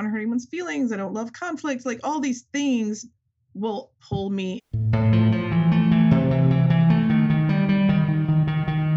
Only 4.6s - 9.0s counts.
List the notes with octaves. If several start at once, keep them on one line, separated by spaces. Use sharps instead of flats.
A2
A2
F3
F3
E3
A3
E3
C3
E3
E3
E3
A3
D#3
D#3
G3
G3
D#3
D#3
D#3
D#3
D#3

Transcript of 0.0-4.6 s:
want to hurt anyone's feelings. I don't love conflict. Like all these things will pull me